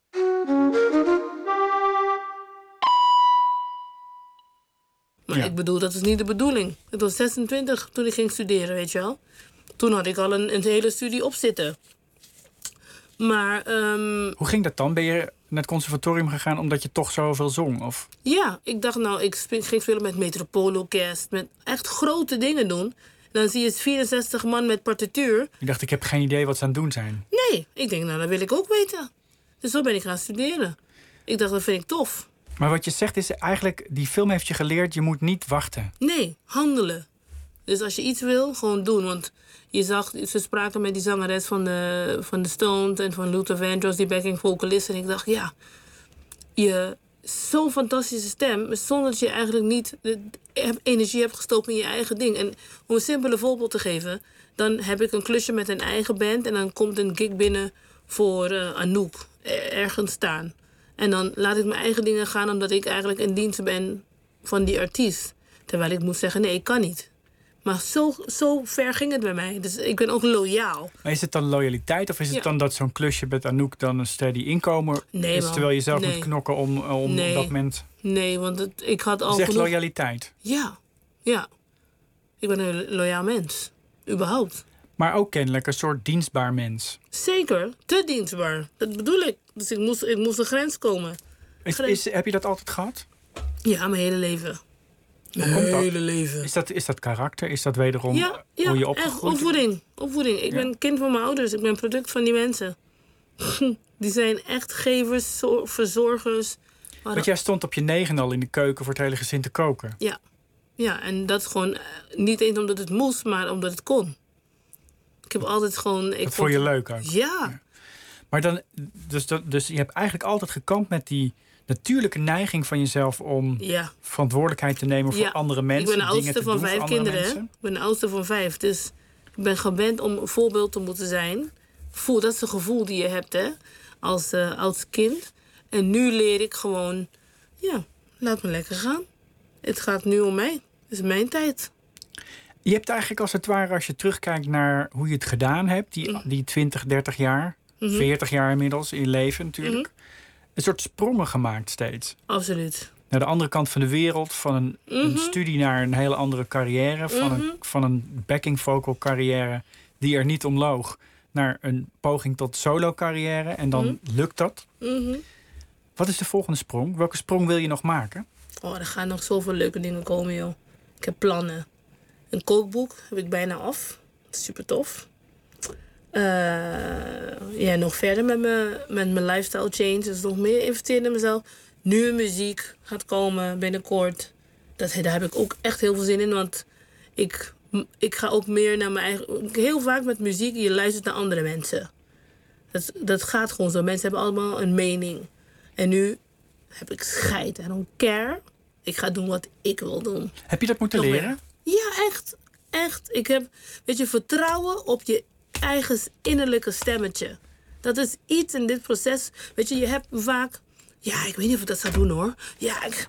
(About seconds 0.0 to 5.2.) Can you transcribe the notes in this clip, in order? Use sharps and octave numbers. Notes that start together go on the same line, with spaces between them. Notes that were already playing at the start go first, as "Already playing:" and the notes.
F#4
C#4
A#4
D#4
F4
G4
B5 C6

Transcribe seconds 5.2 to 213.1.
Maar Ja. ik bedoel, dat is niet de bedoeling. Het was 26 toen ik ging studeren, weet je wel. Toen had ik al een, een hele studie op zitten. Maar ehm, Hoe ging dat dan? Ben je naar het conservatorium gegaan omdat je toch zoveel zong? Of Ja, ik dacht nou, ik ging spelen met Metropoolorkest, met echt grote dingen doen. Dan zie je 64 man met partituur. je dacht, ik heb geen idee wat ze aan het doen zijn. Nee, ik denk nou, dat wil ik ook weten. Dus zo ben ik gaan studeren. Ik dacht, dat vind ik tof. Maar wat je zegt is eigenlijk, die film heeft je geleerd, je moet niet wachten. Nee, handelen. Dus als je iets wil, gewoon doen. Want je zag, ze spraken met die zangeres van de, van de Stones en van Luther Vandross, die backing vocalist. En ik dacht, ja, je zo'n fantastische stem, zonder dat je eigenlijk niet de energie hebt gestoken in je eigen ding. En om een simpele voorbeeld te geven, dan heb ik een klusje met een eigen band en dan komt een gig binnen voor eh, Anouk, eh, ergens staan. En dan laat ik mijn eigen dingen gaan omdat ik eigenlijk in dienst ben van die artiest. Terwijl ik moet zeggen, nee, ik kan niet. Maar zo, zo ver ging het bij mij. Dus ik ben ook loyaal. Maar is het dan loyaliteit of is het Ja. dan dat zo'n klusje met Anouk dan een steady inkomen Nee, is man. terwijl je zelf Nee. moet knokken om, om Nee. dat moment... Nee, want het, ik had al genoeg... loyaliteit. Ja, ja. Ik ben een loyaal mens. Überhaupt. Maar ook kennelijk een soort dienstbaar mens. Zeker. Te dienstbaar. Dat bedoel ik. Dus ik moest, ik moest een grens komen. Is, heb je dat altijd gehad? Ja, mijn hele leven. Hele leven. Is dat, is dat karakter? Is dat wederom Ja, ja hoe je echt. Opvoeding. Opvoeding. Ik Ja. ben kind van mijn ouders. Ik ben product van die mensen. Die zijn echt gevers, zo- verzorgers. Maar Want jij stond op je negen al in de keuken voor het hele gezin te koken. Ja. Ja, en dat gewoon eh, niet eens omdat het moest, maar omdat het kon. Ik heb altijd gewoon... Ik Dat vond je leuk ook. Ja. Maar dan, dus, dus je hebt eigenlijk altijd gekampt met die natuurlijke neiging van jezelf om Ja. verantwoordelijkheid te nemen voor Ja, andere mensen. Ik ben de oudste te van vijf kinderen. hè. Ik ben de oudste van vijf. Dus ik ben gewend om een voorbeeld te moeten zijn. Voel, dat is een gevoel die je hebt hè, als eh oudste kind. En nu leer ik gewoon, ja, laat me lekker gaan. Het gaat nu om mij. Het is mijn tijd. Je hebt eigenlijk als het ware, als je terugkijkt naar hoe je het gedaan hebt, die, Mhm. die 20, 30 jaar, 40 jaar inmiddels in je leven natuurlijk, Mhm. Een soort sprongen gemaakt steeds. Absoluut. Naar de andere kant van de wereld, van een, een Mhm. studie naar een hele andere carrière, van, een, van een backing vocal carrière die er niet om loog, naar een poging tot solo carrière en dan lukt dat. Mhm. Wat is de volgende sprong? Welke sprong wil je nog maken? Oh, er gaan nog zoveel leuke dingen komen, joh. Ik heb plannen. Een kookboek heb ik bijna af. Super tof. Eh, ja, nog verder met mijn, met mijn lifestyle change. Dus nog meer investeren in mezelf. Nu muziek gaat komen binnenkort. Dat, daar heb ik ook echt heel veel zin in. Want ik, ik ga ook meer naar mijn eigen... Heel vaak met muziek, je luistert naar andere mensen. Dat, dat gaat gewoon zo. Mensen hebben allemaal een mening. En nu heb ik scheid. I don't care. Ik ga doen wat ik wil doen. Heb je dat moeten Nog meer. leren? Ja, echt. Echt. Ik heb, weet je, vertrouwen op je eigen innerlijke stemmetje. Dat is iets in dit proces. Weet je, je hebt vaak... Ja, ik weet niet of ik dat zou doen hoor. Ja,